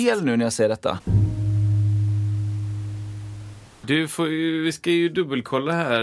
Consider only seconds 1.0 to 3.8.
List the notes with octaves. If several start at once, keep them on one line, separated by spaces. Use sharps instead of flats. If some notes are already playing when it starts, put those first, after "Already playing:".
A#1 G#2